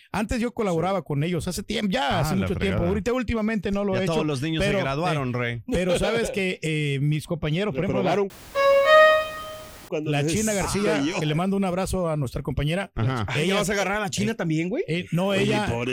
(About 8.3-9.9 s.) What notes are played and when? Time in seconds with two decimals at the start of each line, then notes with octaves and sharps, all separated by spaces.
8.55 C#5
8.85 D#5